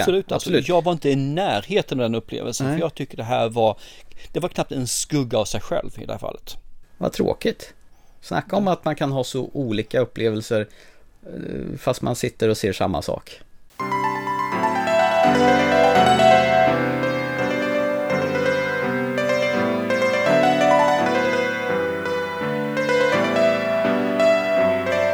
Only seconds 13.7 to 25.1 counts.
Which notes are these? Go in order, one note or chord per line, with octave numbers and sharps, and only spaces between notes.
C3 G3 D4 C6
B5
A5
A5
B5
C6
A2 F#3 C4 E4 B5
A5
G5
E5
F#5
E5
E2 D3 G3 B3 D4 F#5
B4
C5
D5
E5
G5
E2 C3 F#3 A3 F#5
F#5
E5
C5
C3 E3 B3 D4
C5
B2 G3 B3 D4 C5
D5
D5
D5
F#2 D3 G3 B3 C5
C5
B4
C5
C3 G3 B3
D5
C5
D5
A2 G3 B3
C5
C5
D5
D3 F#3 B3 D4 E5
F#5
D5
B5
A5
F#5
A2 F#3 B3 E4
B4
C5
C5
B4
F#2 E3 G3
B4
D3 A3 D4
C5
B4
C5
A2 E3 G3 B3 D5
D5
E5
B2 G3 B3 D4
E5
G2 F#3 C4
C5
D5